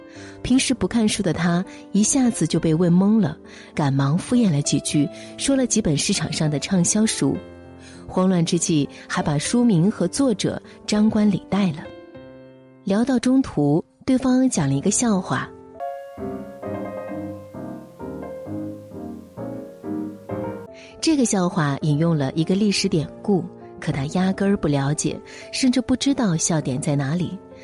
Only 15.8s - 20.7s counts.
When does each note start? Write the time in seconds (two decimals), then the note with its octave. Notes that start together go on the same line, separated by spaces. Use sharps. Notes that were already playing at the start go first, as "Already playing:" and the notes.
Already playing: C#5 F5
16.17 C#2 C3 G3
16.62 A#1 G#2 G3 C#4 C5 D#5
16.74 C5
16.85 C5 D#5
16.97 C5 D#5
17.08 G1 G2 D#3 C5
17.54 C2 C3 F3 A#3 D#4
17.99 D#2 C#3 G3 C4 D#4 A#4
18.22 C5
18.46 G#1 G#2 D#3 G#3 C#4 C5
18.91 F2 C#3 G3 A#3 D#4
19.37 A#1 A#2 G#3 C4 D#4 A#4 C#5
19.83 G#2 D#3 G3 A#3
20.29 A#1 G#2 G3 C5
20.43 A#4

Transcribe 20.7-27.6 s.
这个笑话引用了一个历史典故，可他压根儿不了解，甚至不知道笑点在哪里，